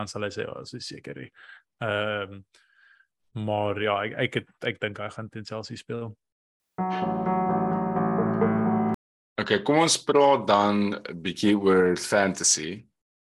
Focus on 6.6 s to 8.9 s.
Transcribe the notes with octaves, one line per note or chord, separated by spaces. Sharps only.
F#3
A1
F#3
A1
F#3
A1
A2
A2
F#3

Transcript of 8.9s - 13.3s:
Okay, kom ons praat dan 'n bietjie oor fantasy.